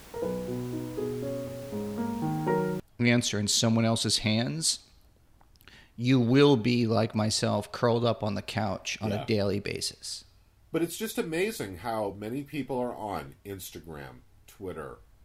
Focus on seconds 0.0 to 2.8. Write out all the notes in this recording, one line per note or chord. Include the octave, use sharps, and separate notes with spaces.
A#4
B1 B4
B2
D#4
B2 G#4
C#4
C#4
G#2
A#3
D#3
F#3 A#4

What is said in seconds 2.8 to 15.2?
answer in someone else's hands you will be like myself curled up on the couch on Yeah. a daily basis. But it's just amazing how many people are on Instagram, Twitter,